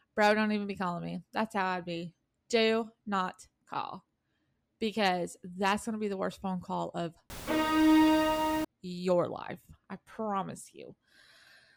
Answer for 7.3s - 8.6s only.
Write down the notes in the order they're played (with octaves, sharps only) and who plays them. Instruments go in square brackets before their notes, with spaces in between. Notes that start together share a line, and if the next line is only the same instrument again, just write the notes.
[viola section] D#4 A#5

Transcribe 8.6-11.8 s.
your life. I promise you.